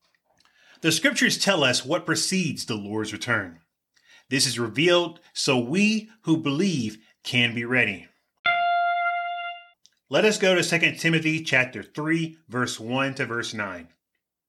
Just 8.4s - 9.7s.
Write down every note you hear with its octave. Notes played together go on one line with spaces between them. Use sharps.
F5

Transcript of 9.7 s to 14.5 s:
Let us go to 2 Timothy chapter 3 verse 1 to verse 9.